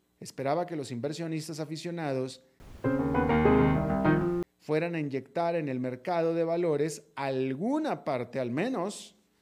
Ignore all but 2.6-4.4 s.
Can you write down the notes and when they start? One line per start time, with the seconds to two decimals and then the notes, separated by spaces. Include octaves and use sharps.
2.84 C#3 C4 C5
2.99 D#2
3.14 D#2 B3 B4
3.29 D#2 A#3 A#4
3.45 C3 G#3 G#4
3.59 D#3
3.75 C2
3.90 C2
4.05 D#3 F3 D#4
4.21 F3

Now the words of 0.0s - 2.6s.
esperaba que los inversionistas aficionados